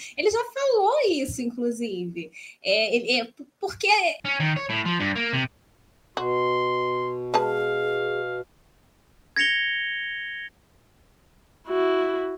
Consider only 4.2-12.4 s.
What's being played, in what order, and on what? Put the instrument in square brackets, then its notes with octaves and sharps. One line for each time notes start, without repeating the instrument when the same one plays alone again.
[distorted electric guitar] C#4
D#3
C#5
A2
F3
G2
A#3
C3
[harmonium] B2 [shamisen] F#4 [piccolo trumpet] C6
[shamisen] G#3 B4 A5 [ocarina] G#4 [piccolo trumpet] F5
[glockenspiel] G#6 A#6 C#7 F7 G7
[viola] E4 F#4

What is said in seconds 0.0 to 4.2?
Ele já falou isso, inclusive. É, é, porque